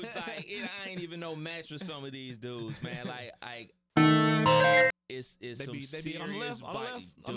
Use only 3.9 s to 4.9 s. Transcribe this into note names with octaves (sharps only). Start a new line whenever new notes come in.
D#3 A3
A#2 C5 C6 E7
C#5 F5 G6
A#6 C7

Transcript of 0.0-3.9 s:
Like it, I ain't even no match for some of these dudes, man. Like, like